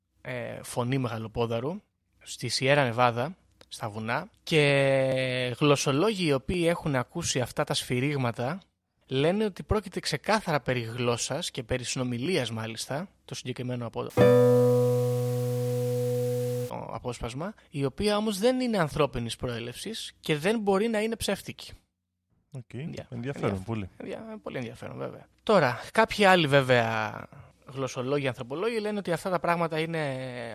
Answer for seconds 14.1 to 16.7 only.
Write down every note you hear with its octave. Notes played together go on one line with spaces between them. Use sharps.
B2 D5